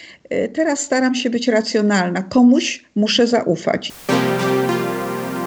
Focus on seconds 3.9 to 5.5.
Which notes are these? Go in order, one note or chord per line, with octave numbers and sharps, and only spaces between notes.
C3 F3 G3 A#3 G4
G3 G4
F4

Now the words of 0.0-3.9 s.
E, teraz staram się być racjonalna. Komuś muszę zaufać